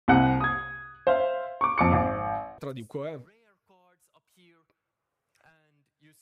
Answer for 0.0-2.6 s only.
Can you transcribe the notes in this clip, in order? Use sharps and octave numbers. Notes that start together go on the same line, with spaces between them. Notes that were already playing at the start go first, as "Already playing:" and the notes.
C2 C3 F#5 F#6
D#6 G#6
C5 E5 F5
C#6 D6
F2 D6 C#7
G#1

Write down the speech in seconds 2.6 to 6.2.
traduco, eh.